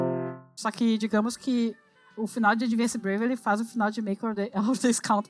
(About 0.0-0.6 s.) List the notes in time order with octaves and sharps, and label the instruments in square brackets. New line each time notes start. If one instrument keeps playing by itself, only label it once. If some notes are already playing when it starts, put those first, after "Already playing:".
Already playing: [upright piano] C3 F3